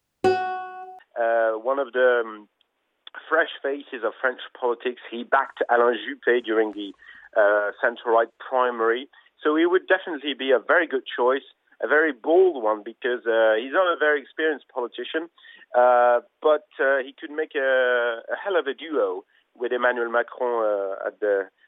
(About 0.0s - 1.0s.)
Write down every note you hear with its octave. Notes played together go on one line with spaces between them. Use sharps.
F#4